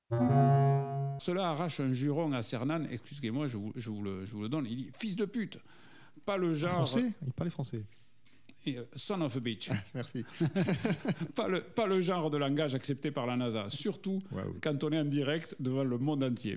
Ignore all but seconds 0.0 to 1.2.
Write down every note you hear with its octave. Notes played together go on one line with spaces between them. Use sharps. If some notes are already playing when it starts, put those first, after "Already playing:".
A#2
B3
C#3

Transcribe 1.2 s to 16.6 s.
cela arrache un juron à Cernan, excusez-moi, je vous, le, donne, il dit Fils de pute Pas le genre. Français? Il français. Euh, son of a bitch. Merci. pas, le, pas le genre de langage accepté par la NASA, surtout quand on est en direct devant le monde entier.